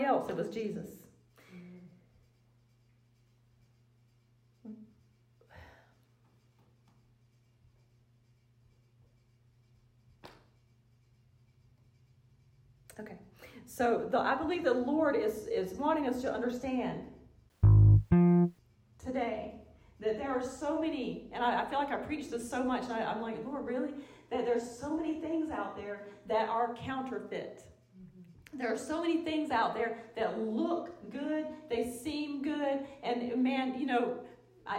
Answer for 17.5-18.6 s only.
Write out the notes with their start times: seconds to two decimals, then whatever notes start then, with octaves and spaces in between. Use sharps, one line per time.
17.64 G#1
18.12 F3